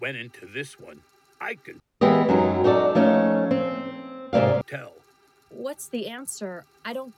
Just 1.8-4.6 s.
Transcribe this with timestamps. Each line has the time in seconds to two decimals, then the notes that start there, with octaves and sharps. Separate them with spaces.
2.01 E3 G#3 B3 G4 D#5
2.29 F#2 F#3 D#4
2.64 D#4 F#4 A4 D5
2.95 F3 A3 C#4 D#4 A4
3.51 C4
4.33 G#2 C3 A#3 D5 F5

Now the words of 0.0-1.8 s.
went into this one. I can